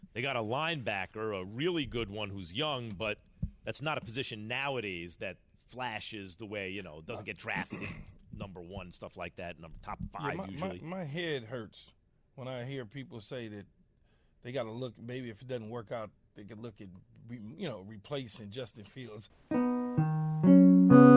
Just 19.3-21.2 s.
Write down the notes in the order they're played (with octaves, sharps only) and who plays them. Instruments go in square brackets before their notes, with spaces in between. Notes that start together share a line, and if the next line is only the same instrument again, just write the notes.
[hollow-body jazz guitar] B3 D#4
D#3
F#3 C#4
[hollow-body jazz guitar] C#3 [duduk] B3